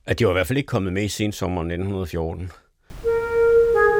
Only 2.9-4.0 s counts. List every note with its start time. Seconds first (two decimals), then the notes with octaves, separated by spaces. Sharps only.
3.04 A#4
3.73 G#4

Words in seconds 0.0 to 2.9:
At de var i hvert fald ikke kommet med i sensommeren 1914